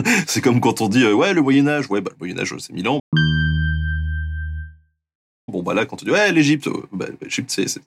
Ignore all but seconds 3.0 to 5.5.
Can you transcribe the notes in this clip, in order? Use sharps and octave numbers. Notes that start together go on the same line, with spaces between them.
D#2 G6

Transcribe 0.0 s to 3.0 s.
c'est comme quand on dit euh, ouais le Moyen Âge, ouais bah, le Moyen Âge c'est mille ans.